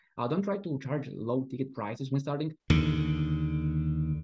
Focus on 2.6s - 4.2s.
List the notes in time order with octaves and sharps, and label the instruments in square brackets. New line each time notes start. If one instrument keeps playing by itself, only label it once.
[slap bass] D#2 D3